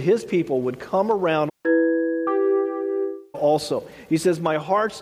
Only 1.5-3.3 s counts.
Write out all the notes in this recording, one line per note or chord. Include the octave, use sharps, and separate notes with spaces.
E4 B4 G#6
G4